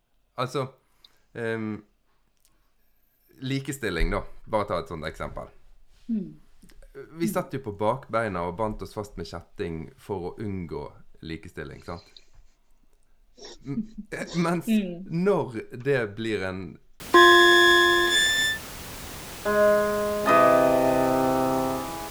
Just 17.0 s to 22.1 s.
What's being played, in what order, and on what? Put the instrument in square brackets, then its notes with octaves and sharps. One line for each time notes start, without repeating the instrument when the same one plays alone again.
[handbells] F4 [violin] G#6 A6
[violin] A6
[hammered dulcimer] G#3
[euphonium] C3 [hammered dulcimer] E3 D#5 A5